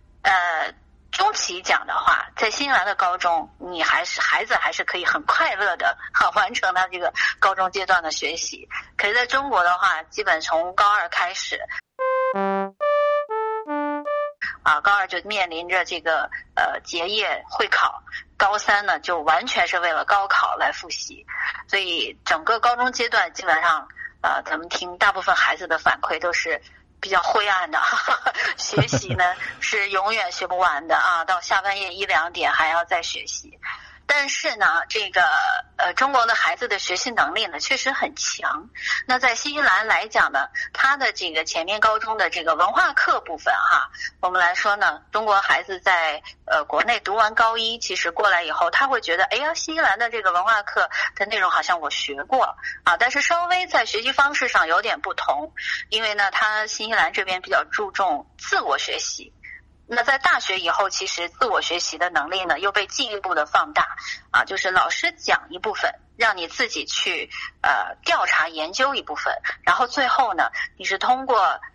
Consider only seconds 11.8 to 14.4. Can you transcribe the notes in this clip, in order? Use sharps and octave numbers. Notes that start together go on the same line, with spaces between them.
C5
G3
D5
A4
D4
D5